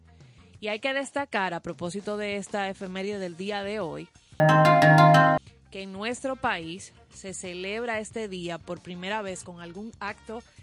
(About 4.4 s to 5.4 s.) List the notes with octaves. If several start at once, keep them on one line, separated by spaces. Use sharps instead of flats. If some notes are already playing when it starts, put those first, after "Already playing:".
Already playing: D#3
C4
F4
D#3
F4
C4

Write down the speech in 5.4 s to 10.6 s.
que en nuestro país se celebra este día por primera vez con algún acto